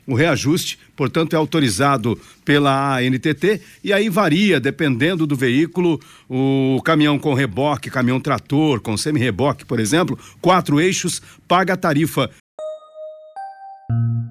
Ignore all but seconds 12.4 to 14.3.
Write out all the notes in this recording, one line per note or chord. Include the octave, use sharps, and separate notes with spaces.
D#5
G5
A#2